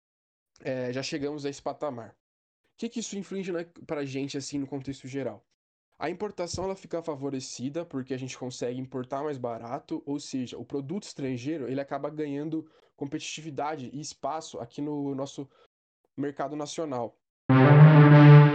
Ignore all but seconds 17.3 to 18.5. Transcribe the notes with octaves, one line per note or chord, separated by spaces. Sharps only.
C3
D3
D#3
D3
D3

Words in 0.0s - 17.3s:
é, já chegamos a esse patamar. O que, que isso inflige né, para a gente, assim, no contexto geral? A importação ela fica favorecida porque a gente consegue importar mais barato, ou seja, o produto estrangeiro ele acaba ganhando competitividade e espaço aqui no nosso mercado nacional.